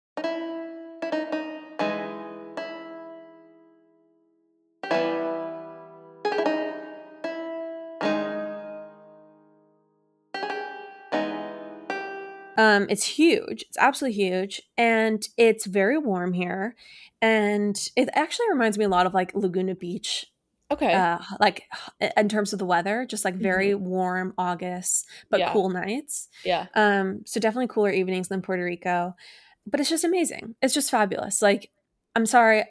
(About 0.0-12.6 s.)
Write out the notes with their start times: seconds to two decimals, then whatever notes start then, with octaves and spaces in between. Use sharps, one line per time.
0.17 D#4
0.24 E4
1.02 E4
1.12 D#4
1.32 D#4
1.79 E3 G#3 D#4
2.57 E4
4.83 G4
4.91 E3 G3 B3 E4
6.25 G#4
6.32 G4
6.38 E4
6.46 D#4
7.24 E4
8.01 D#3 G#3 D#4
10.34 G4
10.43 G#4
10.50 G4
11.12 E3 G#3 B3 D#4
11.90 G4